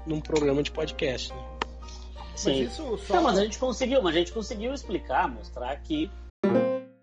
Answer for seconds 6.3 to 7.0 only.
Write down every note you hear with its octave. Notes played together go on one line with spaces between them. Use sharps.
G3
A#2
C4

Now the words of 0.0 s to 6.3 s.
num programa de podcast. Né? Sim. Mas isso só... Não, mas a gente conseguiu, mas a gente conseguiu explicar, mostrar que